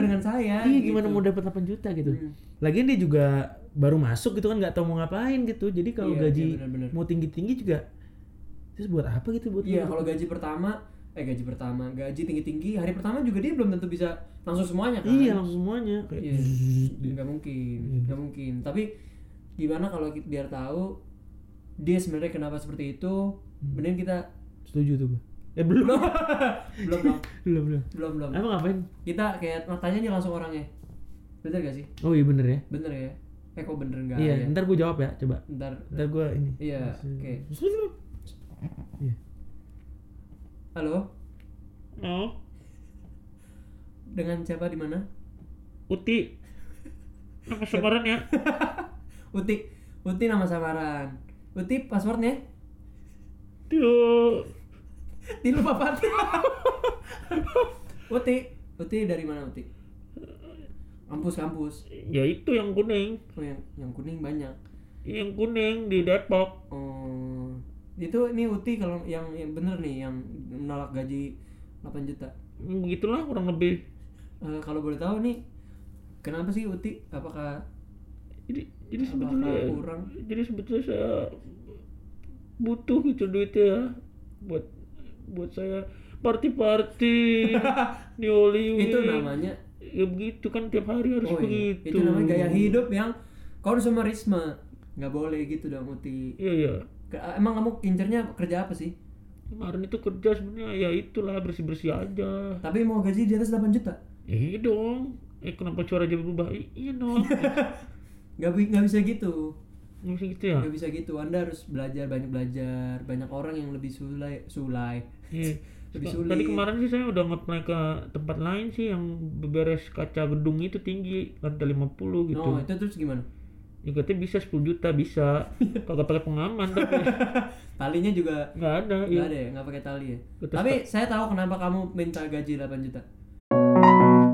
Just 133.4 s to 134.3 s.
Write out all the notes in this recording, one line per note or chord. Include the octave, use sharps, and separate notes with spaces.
B2 C#5
F#3
A#5
B5
B2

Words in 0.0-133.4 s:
dengan saya. Iya gitu. gimana mau dapat 8 juta gitu. Hmm. Lagian dia juga baru masuk gitu kan nggak tahu mau ngapain gitu. Jadi kalau Iya, gaji iya, benar-benar. mau tinggi-tinggi juga terus buat apa gitu buat Iya, kalau gaji pertama, eh gaji pertama, gaji tinggi-tinggi, hari pertama juga dia belum tentu bisa langsung semuanya kan. Iya langsung semuanya kayak Iya. zzz, dia. Nggak mungkin, Iya. nggak mungkin. Tapi gimana kalau kita biar tahu dia sebenarnya kenapa seperti itu, Hmm. mending kita Setuju tuh. Eh belum. belum belum belum belum belum. belum. Emang ngapain? Kita kayak tanya aja langsung orangnya. Bener gak sih? Oh iya bener ya. Bener ya? Eh kok bener enggak iya, ya? ntar gua jawab ya, coba. Ntar. Ntar gua ini. Iya, oke. Iya. Halo, Oh, dengan siapa di mana? Uti. Nama samaran ya. Uti, Uti nama samaran. Uti passwordnya? Tuh. Tilu papat. Uti, Uti dari mana Uti? Kampus kampus. Ya itu yang kuning. Oh yang yang kuning banyak. Yang kuning di Depok. Oh itu ini Uti kalau yang yang bener nih yang menolak gaji 8 juta. Begitulah kurang lebih. Eh, kalau boleh tahu nih kenapa sih Uti? Apakah jadi jadi Apakah sebetulnya kurang? jadi sebetulnya saya butuh gitu duitnya ya buat buat saya party party di Hollywood itu namanya ya begitu kan tiap hari harus oh iya, begitu itu namanya gaya hidup yang konsumerisme nggak boleh gitu dong Uti iya iya emang kamu kincernya kerja apa sih? Kemarin itu kerja sebenarnya ya itulah bersih bersih aja. Tapi mau gaji di atas 8 juta? Ya iya dong. Eh kenapa suara jadi berubah? Iya dong. Nggak bi- nggak bisa gitu. Nggak bisa gitu ya? Nggak bisa gitu. Anda harus belajar banyak belajar. Banyak orang yang lebih sulai sulai. Iya. Lebih Tadi sulit. kemarin sih saya udah nge-apply ke tempat lain sih yang beres kaca gedung itu tinggi lantai 50 gitu. oh itu terus gimana Ya katanya bisa 10 juta bisa. Kagak pakai pengaman tapi talinya juga nggak ada. nggak Iya. ada ya nggak pakai tali ya tapi saya tahu kenapa kamu minta gaji 8 juta